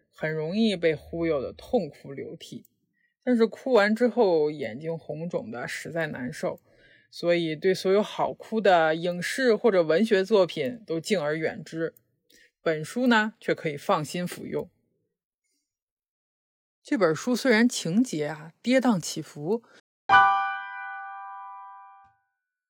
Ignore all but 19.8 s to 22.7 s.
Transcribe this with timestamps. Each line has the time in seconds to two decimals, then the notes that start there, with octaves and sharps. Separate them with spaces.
20.09 G5 B5 D6 F#6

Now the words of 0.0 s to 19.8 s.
很容易被忽悠的痛哭流涕，但是哭完之后眼睛红肿的实在难受，所以对所有好哭的影视或者文学作品都敬而远之。本书呢，却可以放心服用。这本书虽然情节啊跌宕起伏，